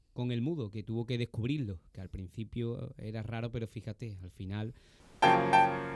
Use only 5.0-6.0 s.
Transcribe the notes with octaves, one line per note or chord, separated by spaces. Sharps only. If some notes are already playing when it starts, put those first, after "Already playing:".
F#2 C#3 F3 A#3 C#4 G5 A5
G5 A5